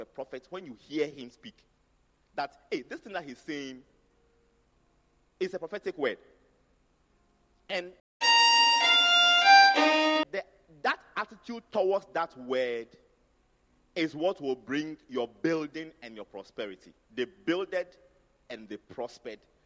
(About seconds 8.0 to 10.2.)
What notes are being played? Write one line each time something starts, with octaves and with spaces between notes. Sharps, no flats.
A#5
F5
G5
D#4